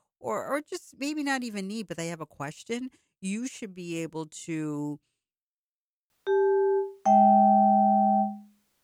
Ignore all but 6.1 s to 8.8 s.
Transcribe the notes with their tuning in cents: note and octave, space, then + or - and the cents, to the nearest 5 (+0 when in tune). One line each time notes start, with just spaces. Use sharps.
G4 +0 A5 -45
G#3 -5 E5 -30 G5 -20